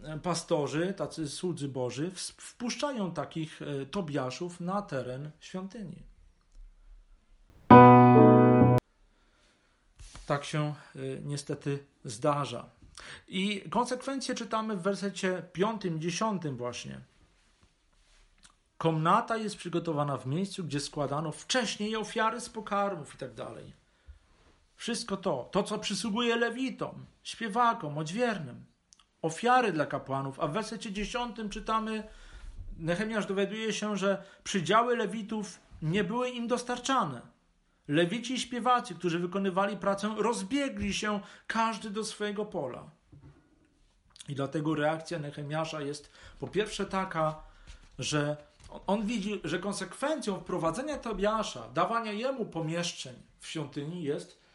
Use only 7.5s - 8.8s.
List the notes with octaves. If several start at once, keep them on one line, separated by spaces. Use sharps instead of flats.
B2 B3 B4
A3 D#4
B2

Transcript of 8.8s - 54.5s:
Tak się niestety zdarza. I konsekwencje czytamy w wersecie 5-10 właśnie. Komnata jest przygotowana w miejscu, gdzie składano wcześniej ofiary z pokarmów i tak dalej. Wszystko to, to co przysługuje lewitom, śpiewakom, odźwiernym, ofiary dla kapłanów, a w wersecie 10 czytamy, Nehemiasz dowiaduje się, że przydziały lewitów nie były im dostarczane. Lewici i śpiewacy, którzy wykonywali pracę, rozbiegli się każdy do swojego pola. I dlatego reakcja Nehemiasza jest po pierwsze taka, że on widzi, że konsekwencją wprowadzenia Tobiasza, dawania jemu pomieszczeń w świątyni jest,